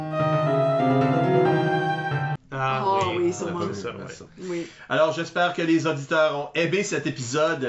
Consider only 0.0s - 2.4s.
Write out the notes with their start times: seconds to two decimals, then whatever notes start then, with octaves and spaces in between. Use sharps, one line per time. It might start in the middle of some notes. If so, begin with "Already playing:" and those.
Already playing: D#3
0.13 D#5
0.20 D#3
0.32 D3
0.46 C#3 E5
0.79 C3 F5
0.90 C#3
1.01 D3
1.13 E3
1.24 F#3
1.34 E3
1.45 D#3 G5
2.11 D3